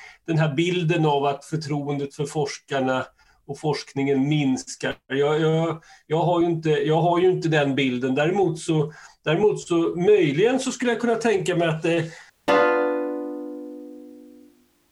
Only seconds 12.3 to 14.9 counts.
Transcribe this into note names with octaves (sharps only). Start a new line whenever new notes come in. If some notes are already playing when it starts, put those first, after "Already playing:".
B3 D4 F4 B4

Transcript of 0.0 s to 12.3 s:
den här bilden av att förtroendet för forskarna och forskningen minskar. Jag, jag, jag, har ju inte, jag har ju inte den bilden. Däremot så, däremot så möjligen så skulle jag kunna tänka mig att det,